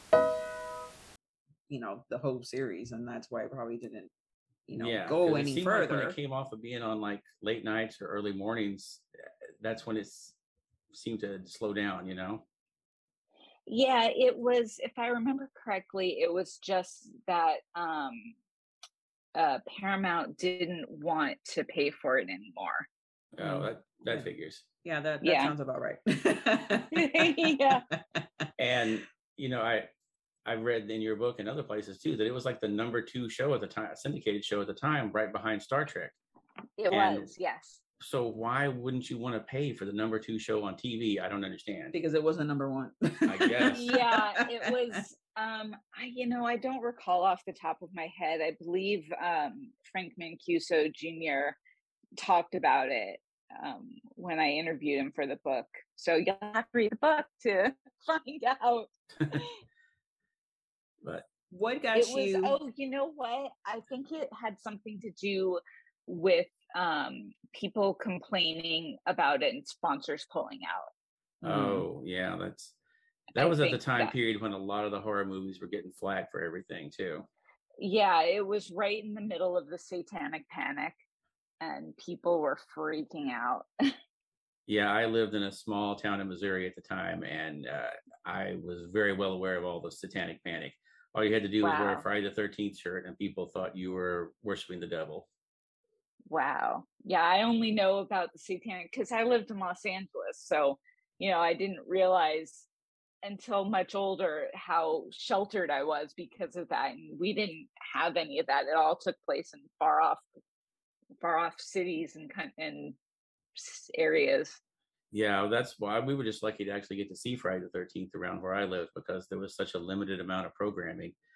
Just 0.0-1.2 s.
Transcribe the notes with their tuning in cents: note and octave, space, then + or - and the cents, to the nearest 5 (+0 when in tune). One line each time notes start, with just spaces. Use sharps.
B4 +0 D#5 +25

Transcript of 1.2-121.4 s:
you know, the whole series, and that's why it probably didn't, you know, yeah, go any further. Like when it came off of being on like late nights or early mornings, eh, that's when it seemed to slow down, you know. Yeah, it was. If I remember correctly, it was just that um, uh, Paramount didn't want to pay for it anymore. Oh, that that yeah. figures. Yeah, that, that yeah. sounds about right. yeah. And you know, I I've read in your book and other places too that it was like the number two show at the time, syndicated show at the time, right behind Star Trek. It and was, yes. So why wouldn't you want to pay for the number two show on TV? I don't understand. Because it wasn't number one. I guess. yeah, it was. Um, I you know I don't recall off the top of my head. I believe um, Frank Mancuso Jr. talked about it um, when I interviewed him for the book. So you'll have to read the book to find out. but what got it you? Was, oh, you know what? I think it had something to do with um, people complaining about it and sponsors pulling out. Oh, yeah, that's that I was at the time that, period when a lot of the horror movies were getting flagged for everything too. Yeah, it was right in the middle of the satanic panic and people were freaking out. yeah, I lived in a small town in Missouri at the time, and uh, I was very well aware of all the satanic panic. All you had to do wow. was wear a Friday the 13th shirt, and people thought you were worshiping the devil. Wow. Yeah, I only know about the satanic because I lived in Los Angeles. So, you know, I didn't realize until much older how sheltered I was because of that. And we didn't have any of that. It all took place in far off far off cities and and areas. Yeah, that's why we were just lucky to actually get to see Friday the Thirteenth around where I live because there was such a limited amount of programming